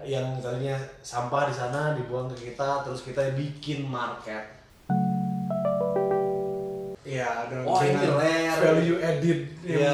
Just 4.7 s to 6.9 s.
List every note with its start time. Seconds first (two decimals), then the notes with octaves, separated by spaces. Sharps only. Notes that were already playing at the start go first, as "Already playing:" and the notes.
4.89 C#3 F#3 A3 F#5
5.51 E5
5.65 D5
5.81 B4
5.96 G4
6.11 G4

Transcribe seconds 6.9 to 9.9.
Iya ada Oh, ini rare. value added Iya.